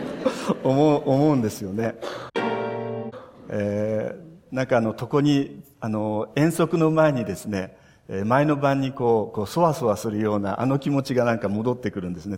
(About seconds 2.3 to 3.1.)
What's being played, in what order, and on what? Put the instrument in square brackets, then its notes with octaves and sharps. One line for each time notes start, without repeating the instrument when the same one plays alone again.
[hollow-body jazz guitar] A#2 A3 G4 A#4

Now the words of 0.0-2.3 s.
思う、思うんですよね。